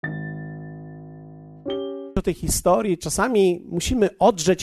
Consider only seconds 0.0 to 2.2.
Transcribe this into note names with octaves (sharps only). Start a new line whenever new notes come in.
G#1 A6
C#4 G4 G7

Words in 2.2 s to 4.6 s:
o tej historii. Czasami musimy odrzeć